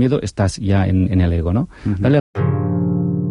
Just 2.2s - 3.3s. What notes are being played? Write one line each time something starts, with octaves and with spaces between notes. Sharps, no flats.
G2 A#2 C#3 F3